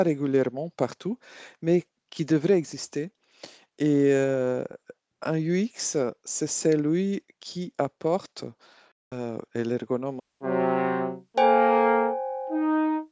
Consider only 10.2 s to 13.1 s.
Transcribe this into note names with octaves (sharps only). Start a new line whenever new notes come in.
C3 F#3
A#3 A4 C5 G5 G#5
D#4